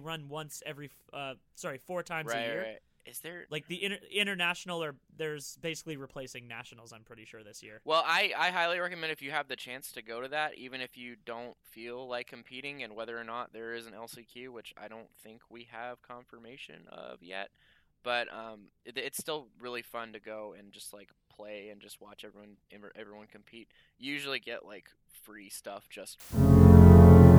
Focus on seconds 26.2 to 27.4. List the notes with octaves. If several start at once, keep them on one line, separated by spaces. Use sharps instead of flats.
F1 F2 C#3 A3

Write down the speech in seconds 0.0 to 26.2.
run once every uh sorry four times Right, a year. right. Is there Like the inter- international or there's basically replacing nationals. I'm pretty sure this year. Well, I, I highly recommend if you have the chance to go to that, even if you don't feel like competing, and whether or not there is an LCQ, which I don't think we have confirmation of yet. But um, it, it's still really fun to go and just like play and just watch everyone everyone compete. You usually get like free stuff just